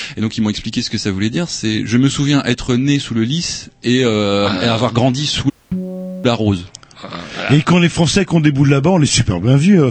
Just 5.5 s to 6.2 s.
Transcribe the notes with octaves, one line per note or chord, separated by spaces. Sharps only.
F#3